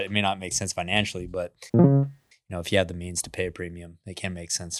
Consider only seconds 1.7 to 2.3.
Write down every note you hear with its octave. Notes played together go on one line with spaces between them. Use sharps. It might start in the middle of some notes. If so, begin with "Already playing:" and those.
A#2
F3
C#3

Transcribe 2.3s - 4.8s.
you know if you have the means to pay a premium it can make sense